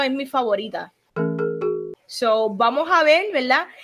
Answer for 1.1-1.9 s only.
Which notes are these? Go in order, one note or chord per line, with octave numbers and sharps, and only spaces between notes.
E3 A3 C#4 G#4 A#4
G#4 A#4
F#4 G#4